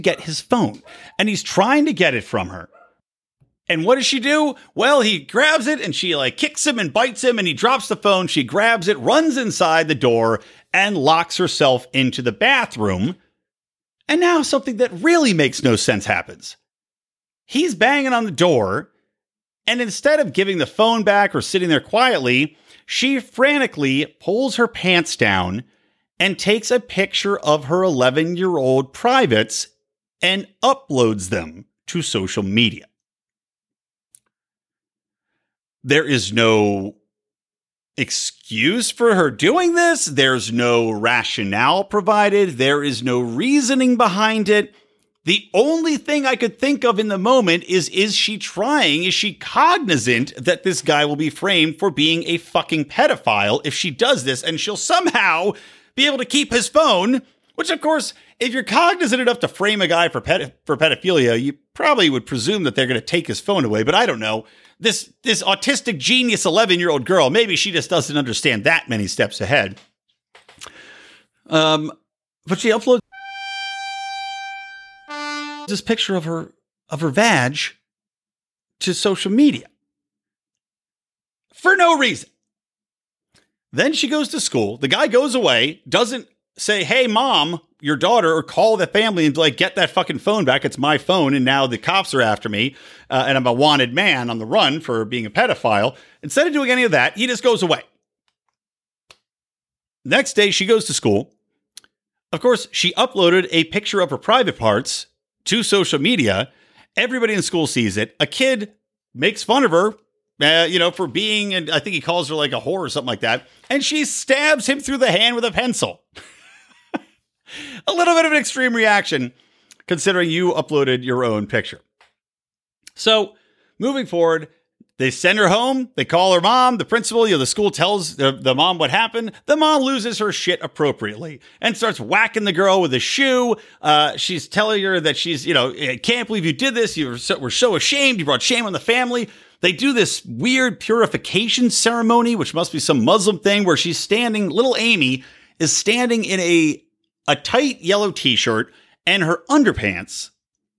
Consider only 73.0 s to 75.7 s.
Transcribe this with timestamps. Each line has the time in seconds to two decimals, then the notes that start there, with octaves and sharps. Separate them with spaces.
73.15 G5
75.09 D4